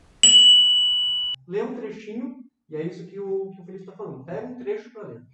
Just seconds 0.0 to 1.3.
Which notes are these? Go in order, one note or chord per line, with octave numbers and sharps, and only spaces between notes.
F#7